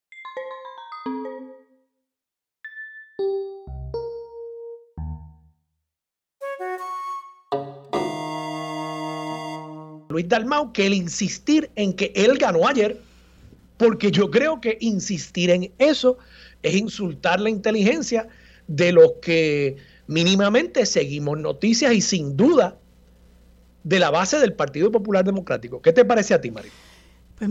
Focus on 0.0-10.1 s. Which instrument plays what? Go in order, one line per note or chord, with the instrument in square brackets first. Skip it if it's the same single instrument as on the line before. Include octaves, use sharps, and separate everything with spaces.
[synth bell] C7
C6
C5
C6
B5
A#5
D#6
C4
C5
[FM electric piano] A6
G4
C2
A#4
D#2
[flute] C#5
F#4
C#6
[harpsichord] C#3
[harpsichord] C#2 B2 [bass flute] D#3 [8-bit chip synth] E5 F5 A#5